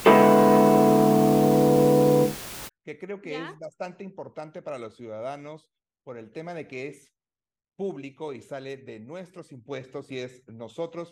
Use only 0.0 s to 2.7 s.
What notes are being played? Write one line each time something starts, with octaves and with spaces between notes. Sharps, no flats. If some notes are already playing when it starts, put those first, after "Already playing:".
D3 G#3 B3 E4 G4 A4